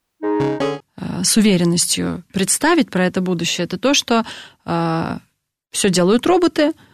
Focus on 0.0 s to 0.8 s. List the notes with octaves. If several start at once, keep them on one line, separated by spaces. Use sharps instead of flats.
G#3 D#4
C#3
D3 C#4 G#4